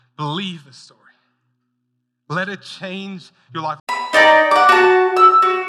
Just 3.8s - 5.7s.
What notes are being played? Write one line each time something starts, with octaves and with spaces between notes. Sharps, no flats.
B5
D#4 D5 G5 A#5
F#5 D6
F#4 A5
E6
F#4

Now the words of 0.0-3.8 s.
believe the story. Let it change your life.